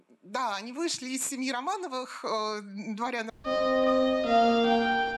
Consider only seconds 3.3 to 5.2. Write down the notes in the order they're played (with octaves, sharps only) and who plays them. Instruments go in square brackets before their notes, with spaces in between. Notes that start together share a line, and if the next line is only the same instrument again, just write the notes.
[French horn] C4 [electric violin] D#5
[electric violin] D#5
[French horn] A#3 [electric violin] F5
[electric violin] G5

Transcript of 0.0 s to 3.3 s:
да, они вышли из семьи Романовых, дворян